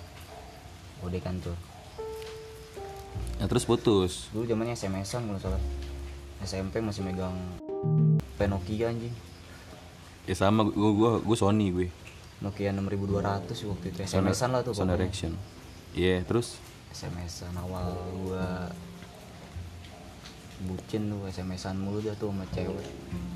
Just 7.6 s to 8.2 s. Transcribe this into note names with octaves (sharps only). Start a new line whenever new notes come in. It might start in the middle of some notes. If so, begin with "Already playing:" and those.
Already playing: D#4
G4
A#2 D#3
A3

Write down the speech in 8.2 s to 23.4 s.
Nokia anjing Ya sama gua gua gua Sony gue. Nokia 6200 sih waktu itu SMS-an lah tuh Sound. Direction. Iya, terus SMS-an awal gua bucin tuh SMS-an mulu dah tuh sama cewek